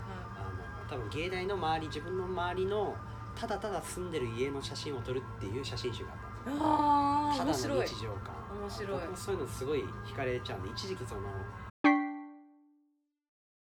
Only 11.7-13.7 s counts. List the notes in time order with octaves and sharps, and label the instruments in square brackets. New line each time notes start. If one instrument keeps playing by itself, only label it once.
[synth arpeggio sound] D4 G5 C#6 B6 C7